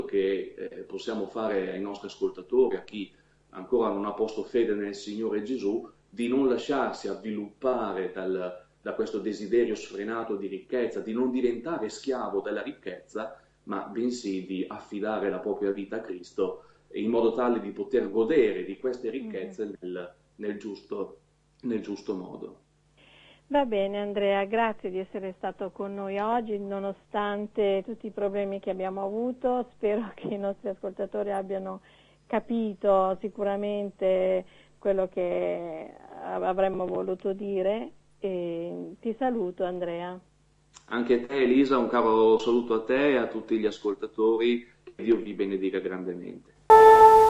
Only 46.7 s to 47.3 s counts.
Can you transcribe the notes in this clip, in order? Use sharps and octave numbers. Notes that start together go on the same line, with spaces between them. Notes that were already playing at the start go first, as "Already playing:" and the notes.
Already playing: A4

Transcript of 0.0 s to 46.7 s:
che eh, possiamo fare ai nostri ascoltatori, a chi ancora non ha posto fede nel Signore Gesù, di non lasciarsi avviluppare dal, da questo desiderio sfrenato di ricchezza, di non diventare schiavo della ricchezza, ma bensì di affidare la propria vita a Cristo in modo tale di poter godere di queste ricchezze mm. nel, nel, giusto, nel giusto modo. Va bene Andrea, grazie di essere stato con noi oggi, nonostante tutti i problemi che abbiamo avuto, spero che i nostri ascoltatori abbiano capito sicuramente quello che avremmo voluto dire e ti saluto Andrea. Anche a te Elisa, un caro saluto a te e a tutti gli ascoltatori, che Dio vi benedica grandemente.